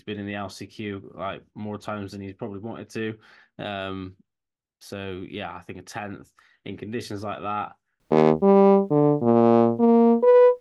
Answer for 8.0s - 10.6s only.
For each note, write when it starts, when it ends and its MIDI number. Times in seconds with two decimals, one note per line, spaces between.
8.11 8.31 39
8.43 8.80 55
8.91 9.14 50
9.22 9.73 46
9.79 10.15 58
10.23 10.49 71